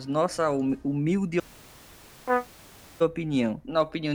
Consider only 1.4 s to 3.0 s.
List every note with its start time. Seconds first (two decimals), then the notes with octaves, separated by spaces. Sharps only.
2.28 B3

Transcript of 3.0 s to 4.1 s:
opinião, na opinião